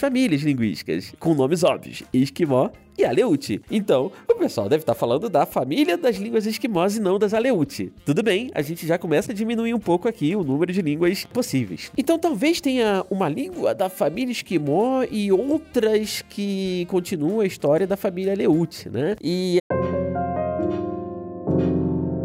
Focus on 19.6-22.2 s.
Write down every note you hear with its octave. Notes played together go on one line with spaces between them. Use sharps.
F2 C3 F#3 C5
C#5
F5
D#5
G#2 F#3 F4
F2 C3 D#3 F#3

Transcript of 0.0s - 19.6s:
famílias linguísticas, com nomes óbvios: esquimó e Aleut. Então, o pessoal deve estar falando da família das línguas esquimós e não das Aleut. Tudo bem, a gente já começa a diminuir um pouco aqui o número de línguas possíveis. Então, talvez tenha uma língua da família esquimó e outras que continuam a história da família Aleut, né? E